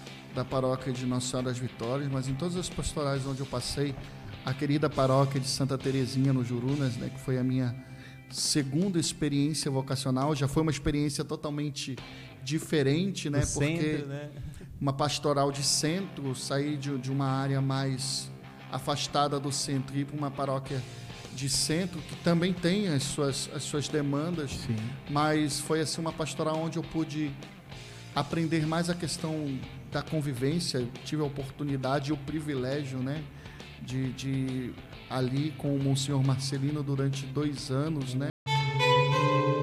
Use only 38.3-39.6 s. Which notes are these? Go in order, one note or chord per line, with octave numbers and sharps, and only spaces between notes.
C#3 A4
C3
B4
C#3
D3 C5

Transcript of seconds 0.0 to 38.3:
da paróquia de Nossa Senhora das Vitórias, mas em todas as pastorais onde eu passei, a querida paróquia de Santa Terezinha no Jurunas, né, que foi a minha segunda experiência vocacional, já foi uma experiência totalmente diferente, né, porque centro, né? uma pastoral de centro, sair de, de uma área mais afastada do centro e ir para uma paróquia de centro que também tem as suas, as suas demandas, Sim. mas foi assim uma pastoral onde eu pude aprender mais a questão da convivência, tive a oportunidade e o privilégio, né, de, de ali com o Monsenhor Marcelino durante dois anos, Muito né?